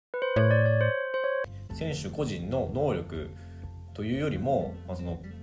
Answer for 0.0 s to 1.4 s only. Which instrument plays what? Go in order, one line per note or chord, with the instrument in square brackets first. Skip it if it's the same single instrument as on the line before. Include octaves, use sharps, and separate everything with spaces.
[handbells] B4
C5
[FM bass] A2 [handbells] C#5
[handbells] D5
C#5
C5
C5
C#5